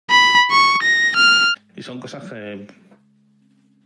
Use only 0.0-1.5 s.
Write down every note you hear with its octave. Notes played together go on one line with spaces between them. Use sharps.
B5
C#6
A#6
F6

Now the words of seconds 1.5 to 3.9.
y son cosas que